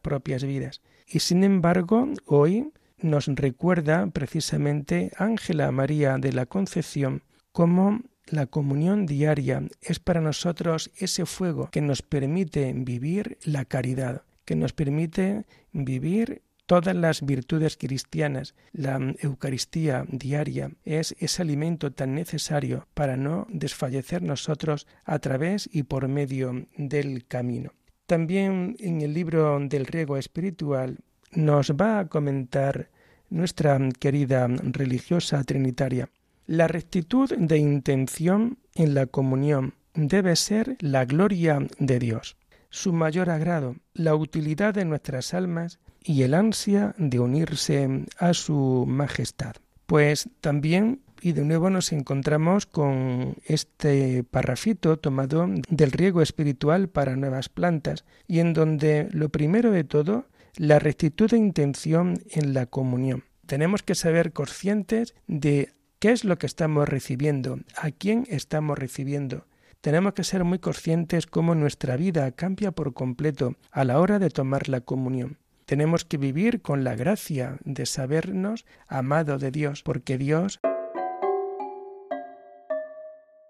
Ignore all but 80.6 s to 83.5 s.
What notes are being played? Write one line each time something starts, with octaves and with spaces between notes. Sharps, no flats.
F#4 A4 A#4 C5 D5 E5
F4 C#5 F#5
F#4 G4 D5 F#5 G5
G#5
D5 F5
D#5